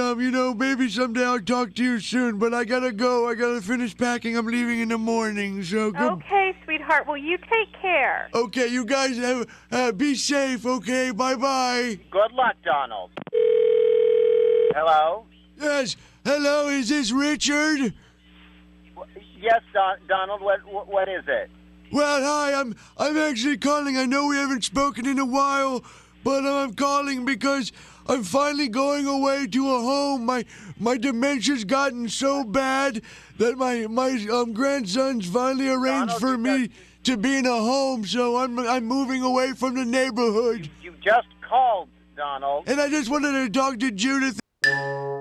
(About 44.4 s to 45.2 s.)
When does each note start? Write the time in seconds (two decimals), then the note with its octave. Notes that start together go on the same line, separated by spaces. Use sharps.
44.64 C#3 A6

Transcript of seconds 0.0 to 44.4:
um, you know, maybe someday I'll talk to you soon. But I gotta go. I gotta finish packing. I'm leaving in the morning. So good. Okay, sweetheart. Well, you take care. Okay, you guys have uh, be safe. Okay, bye bye. Good luck, Donald. Hello. Yes. Hello. Is this Richard? Yes, Don- Donald. What, what is it? Well, hi. I'm I'm actually calling. I know we haven't spoken in a while, but I'm calling because I'm finally going away to a home. My my dementia's gotten so bad that my my um grandson's finally arranged for me to be in a home. So I'm I'm moving away from the neighborhood. You just called, Donald. And I just wanted to talk to Judith